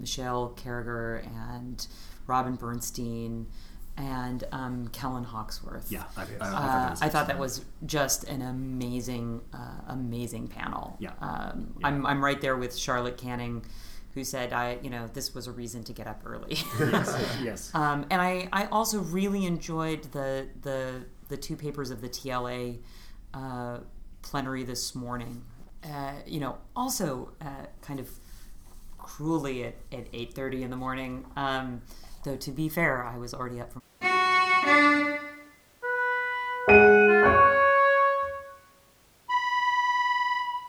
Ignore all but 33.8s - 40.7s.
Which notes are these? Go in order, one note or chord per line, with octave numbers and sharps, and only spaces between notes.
F#4
D4
B4
G#3 F#5 D#7
F4
C#5 C#6 F#6
B5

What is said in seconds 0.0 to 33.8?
Michelle Carriger and Robin Bernstein and um, Kellen Hoxworth. Yeah, I, I, I, thought, Uh, that was I thought that was just an amazing, uh, amazing panel. Yeah. Um, Yeah. I'm, I'm right there with Charlotte Canning, who said, "I, you know, this was a reason to get up early." yes, yes. Um, and I, I also really enjoyed the the the two papers of the TLA uh, plenary this morning. Uh, you know, also uh, kind of cruelly at, at eight thirty in the morning. Um, though to be fair, I was already up for